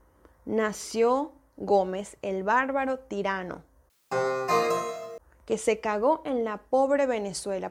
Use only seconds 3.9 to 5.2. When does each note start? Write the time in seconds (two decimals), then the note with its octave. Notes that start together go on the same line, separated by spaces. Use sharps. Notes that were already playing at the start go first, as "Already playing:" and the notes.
4.12 C3
4.48 A#3 D#4 F4
4.70 E5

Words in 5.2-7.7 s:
que se cagó en la pobre Venezuela.